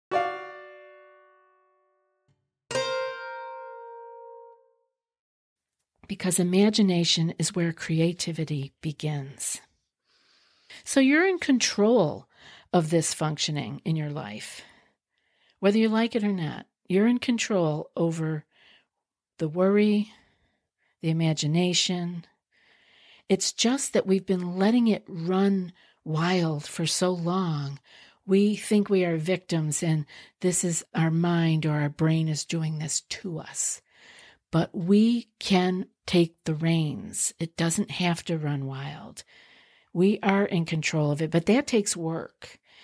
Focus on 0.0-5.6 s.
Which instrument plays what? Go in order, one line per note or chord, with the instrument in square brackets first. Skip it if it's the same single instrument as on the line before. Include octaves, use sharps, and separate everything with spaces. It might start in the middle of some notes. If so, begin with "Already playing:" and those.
[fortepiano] F#4 D5 F5
[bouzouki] A#4 C5